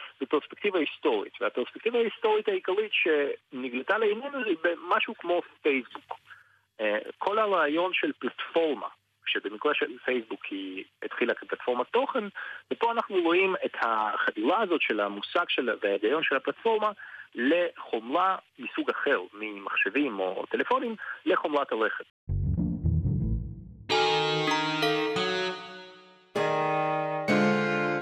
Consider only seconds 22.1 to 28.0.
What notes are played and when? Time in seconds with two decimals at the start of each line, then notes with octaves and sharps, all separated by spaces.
22.29 F#1
22.43 C#2 F#2
22.57 F3 A3 A#3 D4
22.83 E2 A#2 D#3 E3
23.03 C2 G#2 D3 F#3
23.20 A1 A2 E3
23.90 D#4 F#4 A4 A#4 G#5
24.47 D4 A#5
24.82 A4 F5 B6
25.16 F#3 D#6
26.36 D#3 G#4 D5 G#5
27.28 D3 G#3 D4 F4 C5 C#7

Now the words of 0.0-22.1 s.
בפרספקטיבה היסטורית. והפרספקטיבה ההיסטורית העיקרית שנגלתה לענייננו זה במשהו כמו פייסבוק. אה, כל הרעיון של פלטפורמה שבמקרה של פייסבוק היא התחילה כפלטפורמת תוכן, ופה אנחנו רואים את החדירה הזאת של המושג של, וההיגיון של הפלטפורמה לחומרה מסוג אחר, ממחשבים או טלפונים, לחומרת הרכב.